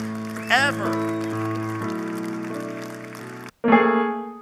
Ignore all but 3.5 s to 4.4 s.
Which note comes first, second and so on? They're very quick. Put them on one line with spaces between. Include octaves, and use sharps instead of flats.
A#3 A3 G#4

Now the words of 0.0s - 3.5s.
ever.